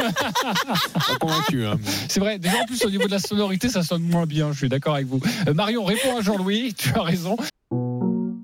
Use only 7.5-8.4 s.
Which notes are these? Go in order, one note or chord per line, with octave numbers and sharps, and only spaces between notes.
B2
F#3 A#3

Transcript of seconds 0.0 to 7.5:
Pas convaincu. hein. C'est vrai, déjà en plus au niveau de la sonorité, ça sonne moins bien, je suis d'accord avec vous. Euh, Marion, réponds à Jean-Louis, tu as raison.